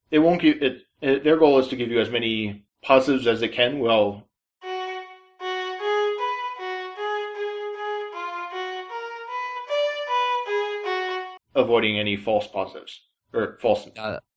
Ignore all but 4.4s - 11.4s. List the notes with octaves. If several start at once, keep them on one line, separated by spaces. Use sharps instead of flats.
F#4
F#4
G#4
B4
F#4
G#4
G#4
G#4
F4
F#4
A#4
B4
D5
B4
G#4
F#4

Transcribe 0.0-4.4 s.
It won't give it. it their goal is to give you as many positives as it can, while